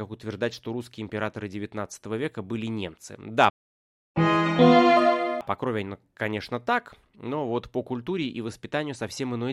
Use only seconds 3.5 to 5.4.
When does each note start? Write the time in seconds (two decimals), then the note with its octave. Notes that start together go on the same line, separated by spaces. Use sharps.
4.17 E3 G#3 D#5
4.59 B3 F4
4.97 D#5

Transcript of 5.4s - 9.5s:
по крови, конечно, так, но вот по культуре и воспитанию совсем иное